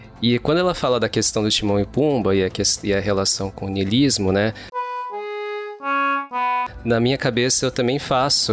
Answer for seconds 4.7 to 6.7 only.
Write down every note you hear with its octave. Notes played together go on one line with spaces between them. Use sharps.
B4
G#4
C#4
B3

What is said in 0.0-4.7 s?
E quando ela fala da questão do Timão e Pumba e a, e a relação com o niilismo, né?